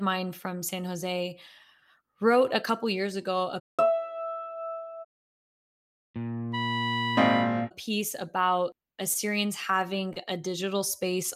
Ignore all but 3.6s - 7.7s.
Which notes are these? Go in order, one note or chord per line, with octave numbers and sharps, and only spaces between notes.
E5
A#2
B5
G#1 A#3 C4 D5 D#5 F5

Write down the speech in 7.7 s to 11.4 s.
piece about Assyrians having a digital space